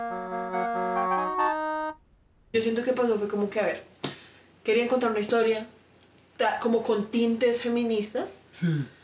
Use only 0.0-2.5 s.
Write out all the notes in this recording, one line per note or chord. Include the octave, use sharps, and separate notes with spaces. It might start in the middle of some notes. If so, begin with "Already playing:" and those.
Already playing: A#3
F#3
A#3
A#3 F#5
F#3
F#4 G5
G5
D#4 G#5
D#4 A5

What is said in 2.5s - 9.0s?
yo siento que pasó fue como que, a ver, querían contar una historia ta- como con tintes feministas Sí.